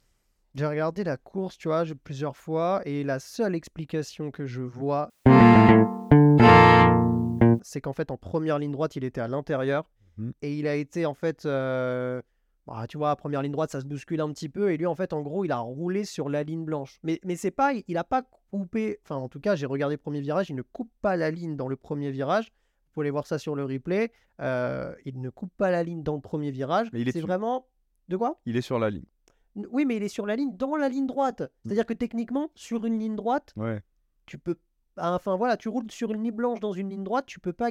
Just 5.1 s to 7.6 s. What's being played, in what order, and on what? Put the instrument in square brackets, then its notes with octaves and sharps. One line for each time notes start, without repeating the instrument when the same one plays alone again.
[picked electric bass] C3 [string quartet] G3 A#3 F4 A4
[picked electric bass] A#2
A2
A2
D3
[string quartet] F2 D#3 A#3 F4 A4 [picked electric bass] A#2
[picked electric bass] A#2